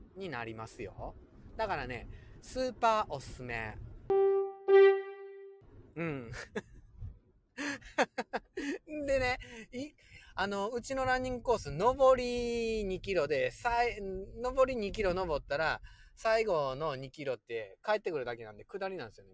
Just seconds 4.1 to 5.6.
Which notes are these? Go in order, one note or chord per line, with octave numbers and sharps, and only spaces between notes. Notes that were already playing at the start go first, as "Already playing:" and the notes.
Already playing: G4
G4